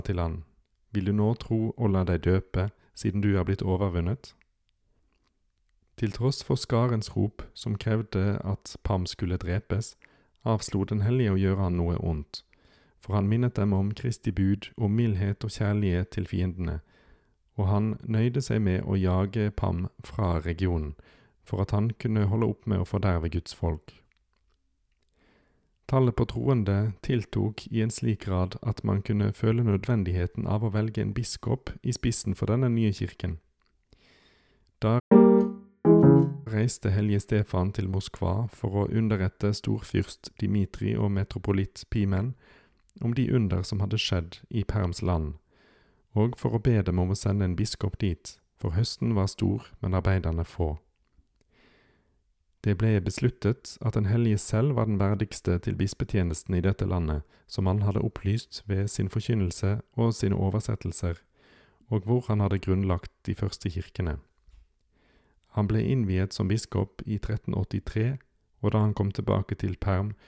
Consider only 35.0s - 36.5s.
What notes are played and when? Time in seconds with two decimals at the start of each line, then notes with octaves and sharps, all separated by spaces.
35.11 G3 A#3
35.85 E3 G#3
36.03 C#3 E3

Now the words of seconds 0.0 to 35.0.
til han, Vil du nå tro og la deg døpe, siden du er blitt overvunnet? Til tross for skarens rop, som krevde at Pam skulle drepes, avslo Den hellige å gjøre han noe ondt, for han minnet dem om Kristi bud om mildhet og kjærlighet til fiendene, og han nøyde seg med å jage Pam fra regionen, for at han kunne holde opp med å forderve Guds folk. Tallet på troende tiltok i en slik grad at man kunne føle nødvendigheten av å velge en biskop i spissen for denne nye kirken. Da